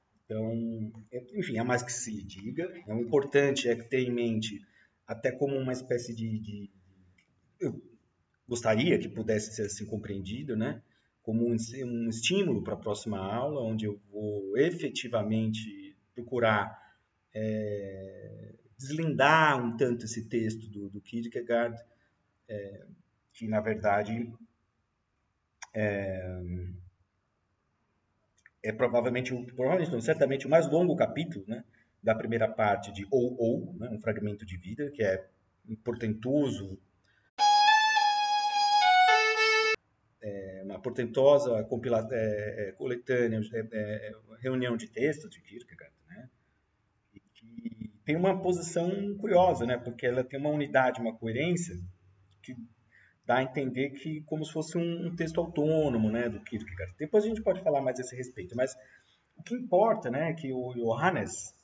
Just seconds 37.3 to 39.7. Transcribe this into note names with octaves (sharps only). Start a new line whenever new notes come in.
G#5
A5
G#5
G#5
F#5
A4
A4